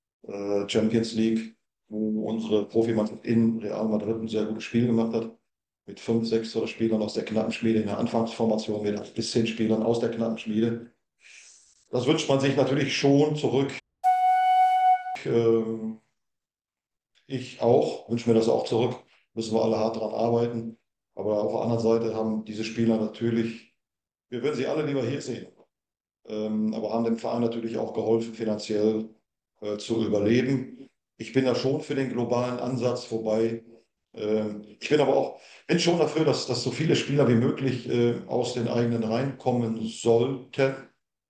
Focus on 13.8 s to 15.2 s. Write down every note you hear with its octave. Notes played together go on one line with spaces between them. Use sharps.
F#5